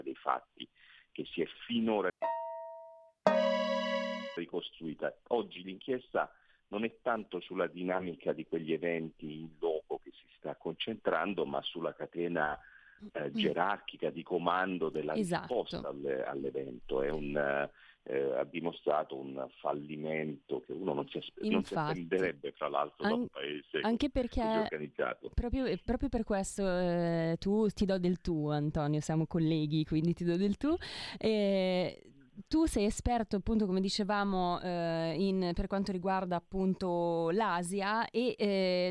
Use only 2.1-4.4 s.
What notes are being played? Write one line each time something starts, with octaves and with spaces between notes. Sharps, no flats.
E5 A#5
G3 A#3 D#4 C#5 D#5 B5